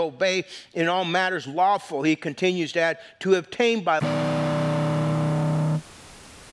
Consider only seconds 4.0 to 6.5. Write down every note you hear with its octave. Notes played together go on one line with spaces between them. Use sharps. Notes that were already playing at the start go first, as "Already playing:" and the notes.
D#3 B3 D#4 D5 G5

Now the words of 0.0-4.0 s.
obey in all matters lawful. He continues to add, to obtain by